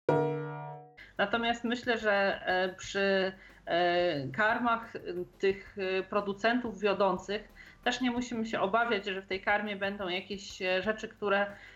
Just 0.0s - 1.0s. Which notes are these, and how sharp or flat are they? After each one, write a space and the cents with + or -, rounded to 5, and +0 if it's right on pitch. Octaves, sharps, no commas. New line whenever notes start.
D3 +0 A#4 +30 E5 +0